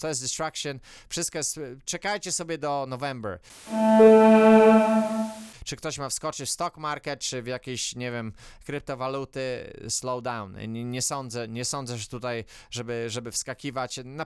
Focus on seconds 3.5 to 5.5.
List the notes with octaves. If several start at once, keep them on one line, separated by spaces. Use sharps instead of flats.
A3
A4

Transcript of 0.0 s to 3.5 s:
to jest distraction, wszystko jest, czekajcie sobie do November,